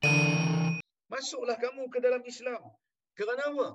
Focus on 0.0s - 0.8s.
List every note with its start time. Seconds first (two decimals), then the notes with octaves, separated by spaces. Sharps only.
0.03 D3 E3 A#4 D5 D#7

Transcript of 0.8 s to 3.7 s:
Masuklah kamu ke dalam Islam. Kerana apa?